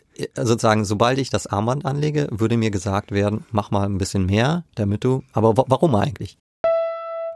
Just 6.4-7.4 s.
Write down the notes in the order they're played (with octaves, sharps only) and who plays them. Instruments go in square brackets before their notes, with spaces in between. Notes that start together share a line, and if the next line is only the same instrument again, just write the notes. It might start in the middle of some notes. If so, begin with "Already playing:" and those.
[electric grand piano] E5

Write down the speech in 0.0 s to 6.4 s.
sozusagen, sobald ich das Armband anlege, würde mir gesagt werden, mach mal ein bisschen mehr, damit du, aber warum eigentlich?